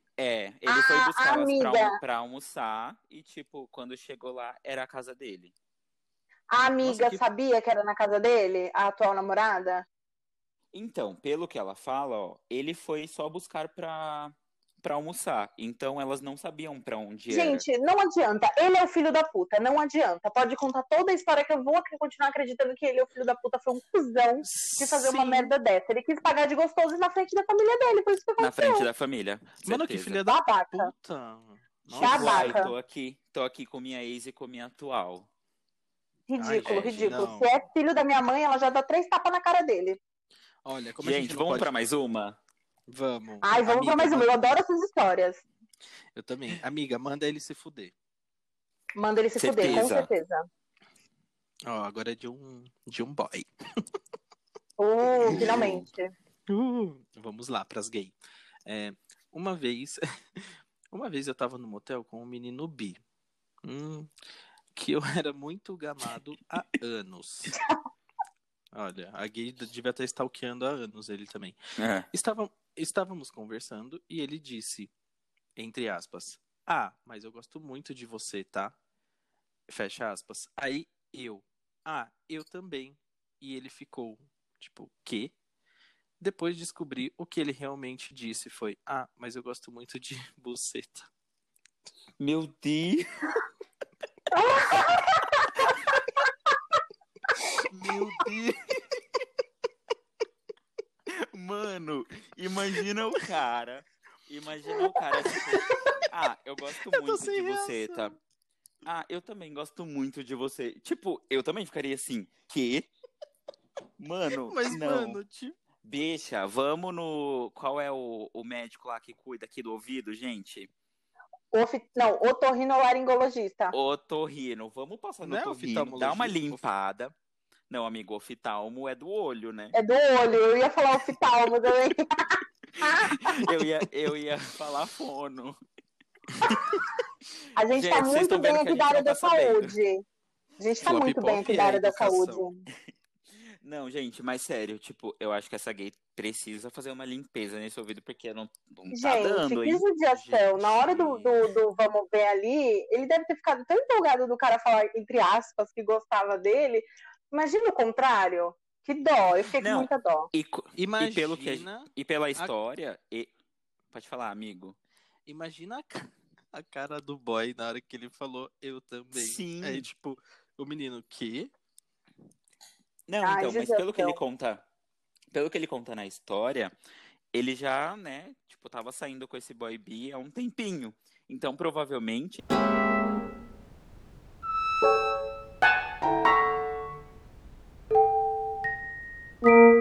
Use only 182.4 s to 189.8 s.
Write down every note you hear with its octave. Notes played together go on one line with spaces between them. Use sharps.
G#3 A#3 C4 C#4 G4 B4 E5
E6
A4 C#5 G5
F#5 G#5 A5
D3 E4 G5 A#5
A#5 C#6 E6 B6
A4 G5
A#6
A#3 D#6 B6 D7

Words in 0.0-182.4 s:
É, ele Ah, foi buscar elas pra, amiga. almo- pra almoçar e, tipo, quando chegou lá, era a casa dele. A amiga Nossa, que- sabia que era na casa dele, a atual namorada? Então, pelo que ela fala, ó, ele foi só buscar pra, pra almoçar. Então elas não sabiam pra onde era. Gente, não adianta. Ele é o filho da puta, não adianta. Pode contar toda a história que eu vou continuar acreditando que ele é o filho da puta. Foi um cuzão de fazer uma Sim. merda dessa. Ele quis pagar de gostoso na frente da família dele, por isso que Na aconteceu. frente da família. Mano, que certeza. filha da Babaca. puta. Uai, tô aqui, tô aqui com minha ex e com minha atual. Ridículo, Ai, gente, ridículo. não. Se é filho da minha mãe, ela já dá três tapas na cara dele. Olha, como a gente, gente não vamos pode... pra mais uma? Vamos. Ai, vamos Amiga, pra mais uma. Eu adoro essas histórias. Eu também. Amiga, manda ele se fuder. Manda ele se fuder, com Certeza. certeza. Ó, agora é de um, de um boy. Uh, finalmente. Uh, vamos lá, pras gay. É, uma vez, uma vez eu tava no motel com um menino bi. Hum, que eu era muito gamado há anos. Olha, a gay devia estar stalkeando há anos ele também. É. Estavam, estávamos conversando e ele disse, entre aspas, ah, mas eu gosto muito de você, tá? Fecha aspas. Aí eu, ah, eu também. E ele ficou, tipo, quê? Depois descobri o que ele realmente disse foi, ah, mas eu gosto muito de buceta. Meu Deus! Meu Deus! Mano, imagina o cara. Imagina o cara, tipo, ah, eu gosto tô muito de você, tá? Ah, eu também gosto muito de você. Tipo, eu também ficaria assim, que? Mano, Mas, não. mano, tipo. Deixa, vamos no. Qual é o, o médico lá que cuida aqui do ouvido, gente? Ofi- Não, otorrinolaringologista. Otorrino. Vamos passar no Não é otorrino, dá uma limpada. Não, amigo, oftalmo é do olho, né? É do olho, eu ia falar oftalmo também. Eu ia, eu ia falar fono. A gente, Gente, tá muito bem aqui da área da tá sabendo. saúde. A gente tá Sua muito bem aqui da área da saúde. Não, gente, mas sério, tipo, eu acho que essa gay precisa fazer uma limpeza nesse ouvido, porque não, não tá Gente, dando, hein? crise de ação. Na hora do, do, do vamos ver ali, ele deve ter ficado tão empolgado do cara falar, entre aspas, que gostava dele. Imagina o contrário. Que dó, eu fiquei com muita dó. E, Imagina, pelo que a e pela história. E... Pode falar, amigo. imagina a, a cara do boy na hora que ele falou eu também. Sim. Aí, tipo, o menino, que? Não, Ai, então, mas pelo que ele conta, pelo que ele conta na história, ele já, né, tipo, tava saindo com esse boy B há um tempinho. Então, provavelmente,